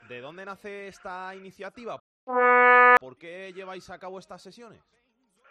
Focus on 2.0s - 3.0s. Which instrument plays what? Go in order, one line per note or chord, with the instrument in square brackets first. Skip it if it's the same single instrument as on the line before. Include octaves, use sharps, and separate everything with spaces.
[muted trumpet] B3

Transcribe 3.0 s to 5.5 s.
¿Por qué lleváis a cabo estas sesiones?